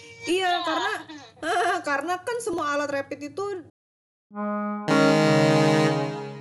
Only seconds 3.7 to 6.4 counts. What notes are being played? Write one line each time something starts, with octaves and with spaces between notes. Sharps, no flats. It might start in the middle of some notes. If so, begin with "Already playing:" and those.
G#3
D#3 G#3 C#4
C#3